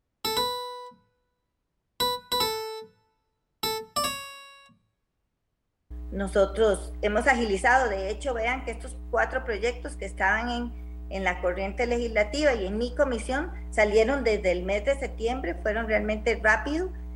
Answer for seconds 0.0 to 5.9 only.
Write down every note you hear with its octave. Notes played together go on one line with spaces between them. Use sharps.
A4
B4
B4
B4
A4
A4
D5
C#5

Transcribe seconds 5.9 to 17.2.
Nosotros hemos agilizado, de hecho, vean que estos cuatro proyectos que estaban en, en la corriente legislativa y en mi comisión salieron desde el mes de septiembre, fueron realmente rápidos